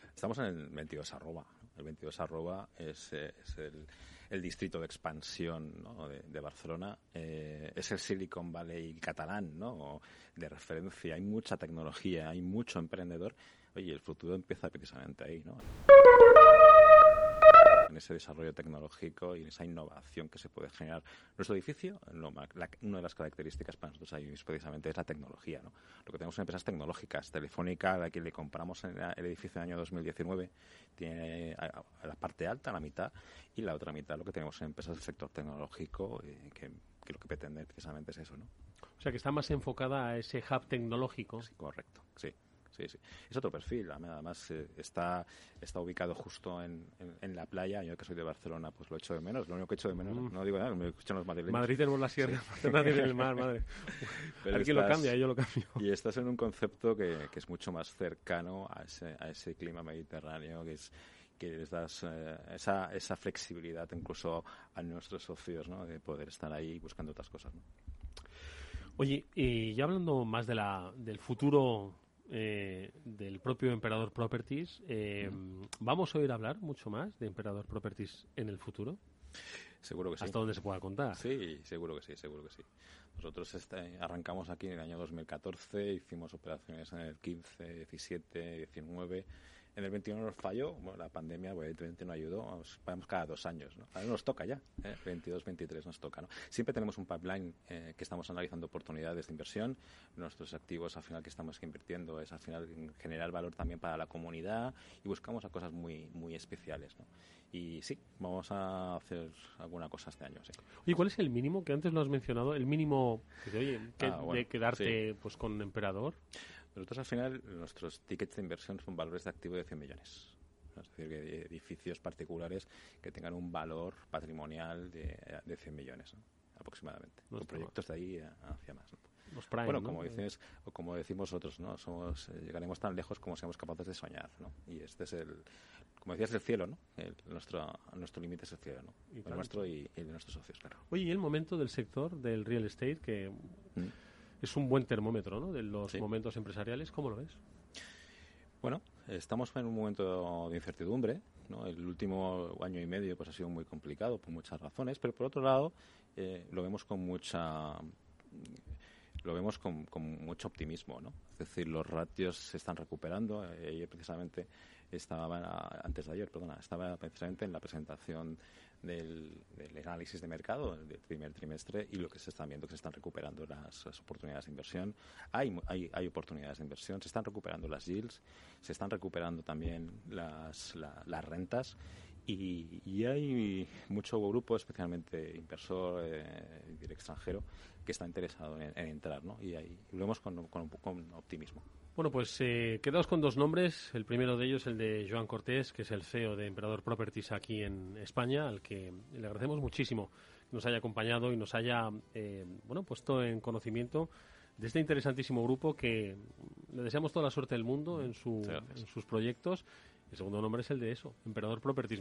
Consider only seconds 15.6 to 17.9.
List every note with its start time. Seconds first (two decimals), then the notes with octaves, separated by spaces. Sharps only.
15.89 C#5
16.05 B4
16.20 A#4
16.36 D#5
17.42 D#5
17.54 E5
17.66 D#5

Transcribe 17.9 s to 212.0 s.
En ese desarrollo tecnológico y en esa innovación que se puede generar. Nuestro edificio, una de las características para nosotros ahí precisamente es la tecnología, ¿no? Lo que tenemos son empresas tecnológicas. Telefónica, a la que le compramos en el edificio del año 2019, tiene la parte alta, la mitad, y la otra mitad lo que tenemos en empresas del sector tecnológico, eh, que, lo que pretende precisamente es eso, ¿no? O sea, que está más enfocada a ese hub tecnológico. Sí, correcto, sí sí, sí. Es otro perfil, además eh, está, está ubicado justo en, en, la playa. Yo que soy de Barcelona, pues lo echo de menos. Lo único que echo de menos, mm. no digo nada, me escuchan los madrileños. Madrid tenemos la sierra, Barcelona tiene el mar, madre. Pero Aquí lo cambia, yo lo cambio. Y estás en un concepto que, que es mucho más cercano a ese, a ese clima mediterráneo, que es que les das eh, esa, esa flexibilidad incluso a nuestros socios, ¿no? De poder estar ahí buscando otras cosas, ¿no? Oye, y ya hablando más de la, del futuro eh, del propio Emperador Properties. Eh, ¿Vamos a oír hablar mucho más de Emperador Properties en el futuro? Seguro que sí. Hasta donde se pueda contar. Sí, seguro que sí, seguro que sí. Nosotros este, arrancamos aquí en el año 2014, hicimos operaciones en el 15, 17, 19 en el 21 nos falló, bueno, la pandemia evidentemente no ayudó, vamos cada dos años, ¿no? Ahora nos toca ya, ¿eh? 22, 23 nos toca, ¿no? Siempre tenemos un pipeline eh, que estamos analizando oportunidades de inversión, nuestros activos al final que estamos invirtiendo es al final generar valor también para la comunidad y buscamos a cosas muy, muy especiales, ¿no? Y sí, vamos a hacer alguna cosa este año, sí. Oye, ¿cuál es el mínimo que antes lo has mencionado? El mínimo oye, ah, de quedarte pues con Emperador. Nosotros al final nuestros tickets de inversión son valores de activo de 100 millones. Es decir, que edificios particulares que tengan un valor patrimonial de, de 100 millones aproximadamente. Los proyectos de ahí hacia más. bueno, como dices, o como decimos nosotros, ¿no? Somos, eh, llegaremos tan lejos como seamos capaces de soñar, ¿no? Y este es el, como decías, el cielo, ¿no? nuestro, nuestro límite es el cielo, ¿no? el nuestro y, el de nuestros socios, claro. Oye, ¿y el momento del sector del real estate que... ¿Mm? Es un buen termómetro ¿no? de los momentos empresariales. ¿Cómo lo ves? Bueno, estamos en un momento de incertidumbre. ¿no? El último año y medio pues, ha sido muy complicado por muchas razones, pero por otro lado eh, lo vemos con mucha lo vemos con, mucho optimismo, ¿no? Es decir, los ratios se están recuperando. Eh, precisamente estaba antes de ayer, perdona, estaba precisamente en la presentación del, análisis de mercado del primer trimestre y lo que se están viendo que se están recuperando las, oportunidades de inversión. Hay, hay, hay, oportunidades de inversión, se están recuperando las yields, se están recuperando también las, las rentas y, hay mucho grupo, especialmente inversor eh, extranjero, que está interesado en, entrar, ¿no? Y ahí lo vemos con, con, con optimismo. Bueno, pues eh, quedaos con dos nombres. El primero de ellos, el de Joan Cortés, que es el CEO de Emperador Properties aquí en España, al que le agradecemos muchísimo que nos haya acompañado y nos haya eh, bueno puesto en conocimiento de este interesantísimo grupo que le deseamos toda la suerte del mundo en, su, en sus proyectos. El segundo nombre es el de eso, Emperador Properties.